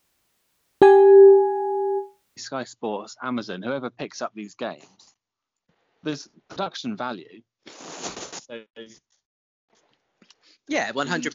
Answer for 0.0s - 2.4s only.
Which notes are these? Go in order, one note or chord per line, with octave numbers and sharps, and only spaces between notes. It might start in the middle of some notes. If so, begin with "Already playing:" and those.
G4 G#5